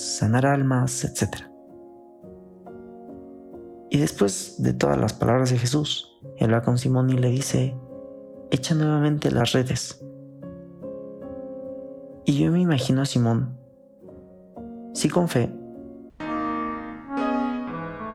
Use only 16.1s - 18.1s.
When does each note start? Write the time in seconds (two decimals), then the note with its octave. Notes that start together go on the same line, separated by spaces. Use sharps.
16.20 G#1 A#3 D#4
17.04 C#4
17.17 B3 G#4 D#5
17.67 G#2 E3
17.98 A3